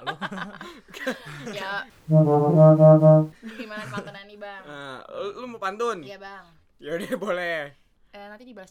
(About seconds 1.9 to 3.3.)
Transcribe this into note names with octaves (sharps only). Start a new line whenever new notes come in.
D#3
D3
D3
F3
D#3
D#3
D#3